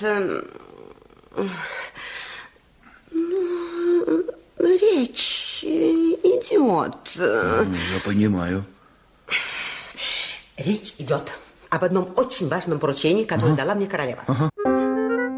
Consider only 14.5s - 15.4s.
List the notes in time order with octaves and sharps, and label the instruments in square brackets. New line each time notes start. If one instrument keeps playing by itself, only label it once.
[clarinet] G#4
[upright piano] C4 [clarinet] G4
[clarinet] G#4
A4
A#4
B4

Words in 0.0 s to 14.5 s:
эм, ну, Речь идет... э, Я понимаю. Речь идет об одном очень важном поручении, которое дала мне королева.